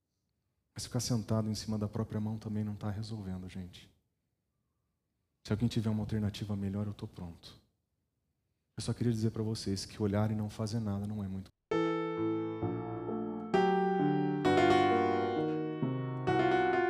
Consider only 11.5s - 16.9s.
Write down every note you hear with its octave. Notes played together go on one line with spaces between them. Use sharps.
E3 A4
A2
A#1
A3
F#3 G4
D3
G2 F#4
F4
F#4
A#3
D#3
C3
C2 F#4
F4
F#4
F4